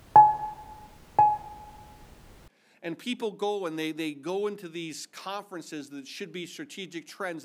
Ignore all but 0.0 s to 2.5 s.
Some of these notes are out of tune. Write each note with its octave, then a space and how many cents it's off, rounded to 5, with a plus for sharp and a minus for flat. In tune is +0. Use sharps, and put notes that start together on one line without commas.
G#5 +40
G#5 +25